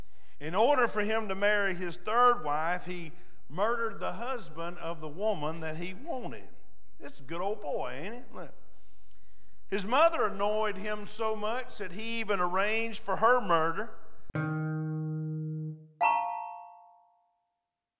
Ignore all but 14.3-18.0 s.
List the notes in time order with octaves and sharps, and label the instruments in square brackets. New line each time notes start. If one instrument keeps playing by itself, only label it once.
[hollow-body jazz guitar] D#3
[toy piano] F5 A5 A#5 C#6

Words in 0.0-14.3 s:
In order for him to marry his third wife, he murdered the husband of the woman that he wanted. It's a good old boy, ain't it? Look. His mother annoyed him so much that he even arranged for her murder.